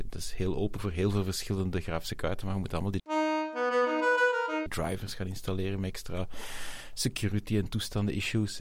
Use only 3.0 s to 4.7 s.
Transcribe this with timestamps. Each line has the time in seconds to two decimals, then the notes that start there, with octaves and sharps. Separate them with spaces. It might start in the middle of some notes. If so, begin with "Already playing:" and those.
3.08 D#4
3.55 B3
3.70 B3
3.86 D#4
4.01 B4
4.17 B4
4.32 A#4
4.48 D#4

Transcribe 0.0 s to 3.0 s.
Dat is heel open voor heel veel verschillende grafische kaarten, maar je moet allemaal die